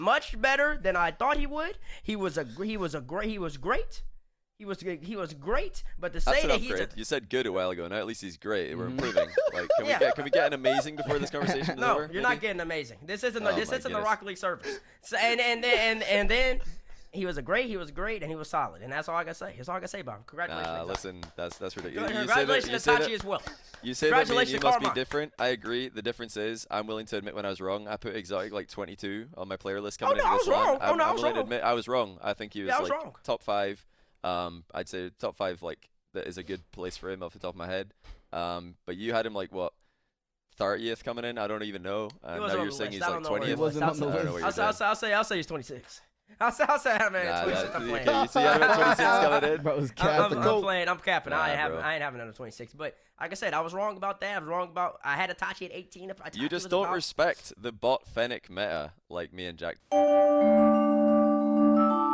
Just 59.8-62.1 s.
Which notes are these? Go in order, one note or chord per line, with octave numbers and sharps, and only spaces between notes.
D4 D5 G5
D4
D4
A3
D4
D4
D4
D4
D4
A3
D4
D4 E6
E4 A5 D6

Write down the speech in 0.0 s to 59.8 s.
much better than I thought he would. He was a gr- he was a great he was great. He was he was great. But to say an that he's a, You said good a while ago. Now at least he's great. We're improving. Like, can Yeah. we get can we get an amazing before this conversation no, over? you're maybe? not getting amazing. This isn't Oh this isn't the goodness. Rocket League service. So, and and then and, and then he was a great. He was great, and he was solid. And that's all I gotta say. That's all I gotta say about him. Congratulations. Nah, listen, that's that's ridiculous. You say that- Congratulations you to say that- Tachi as well. You say that me and Congratulations you must be different. I agree. The difference is I'm willing to admit when I was wrong. I put Exotic like 22 on my player list coming no, into I this was one. wrong. Oh, I'm, no, I I'm was willing to admit I was wrong. I think he was Yeah, I was like wrong. top five. Um, I'd say top five like that is a good place for him off the top of my head. Um, but you had him like what 30th coming in. I don't even know. And wasn't now you're the saying list. he's I like don't know where he 20th. was. Wasn't on the I don't know list. what you're I'll, I'll, say, I'll say I'll say he's 26. I'll say I'll say man, Nah, 26. that- I'm playing. okay, you see, I'm at 26 coming in. Bro, it was I'm, I'm, a I'm playing. I'm capping. I Nah, ain't having. I ain't having another 26. But like I said, I was wrong about that. I was wrong about. I had Itachi at 18. If Itachi You just don't about, respect the bot Fennec meta like me and Jack